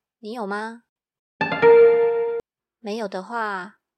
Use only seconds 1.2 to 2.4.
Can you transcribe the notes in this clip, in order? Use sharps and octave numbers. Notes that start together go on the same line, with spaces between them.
A5
F5
A#4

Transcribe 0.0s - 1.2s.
你有吗？